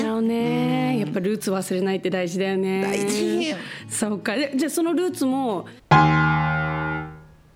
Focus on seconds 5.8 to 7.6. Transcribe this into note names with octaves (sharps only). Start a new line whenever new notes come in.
D#2 G#5 C6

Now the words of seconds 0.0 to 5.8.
なるね、うん、やっぱルーツ忘れないって大事だよね。大事。そうか。じゃあそのルーツも